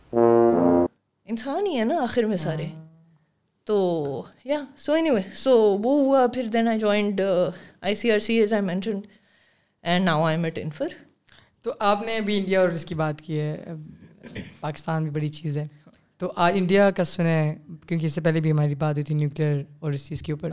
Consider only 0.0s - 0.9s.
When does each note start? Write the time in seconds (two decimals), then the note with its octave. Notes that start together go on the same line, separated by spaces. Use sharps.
0.14 A#2
0.52 F2